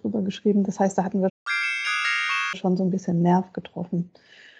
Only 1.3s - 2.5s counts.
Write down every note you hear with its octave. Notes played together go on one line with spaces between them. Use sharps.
D6 F6 G6 G#6 C7 D7
C#7 E7
D#6 F#6 G#6 C7 D7 F7
F6 G#6 A#6 C7 C#7 F7
C#6 E7 G7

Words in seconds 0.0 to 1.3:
drüber geschrieben. Das heißt, da hatten wir